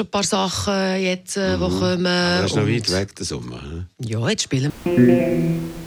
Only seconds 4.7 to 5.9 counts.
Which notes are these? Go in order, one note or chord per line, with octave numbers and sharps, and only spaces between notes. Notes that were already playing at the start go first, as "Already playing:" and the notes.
F3
B2
F3
E3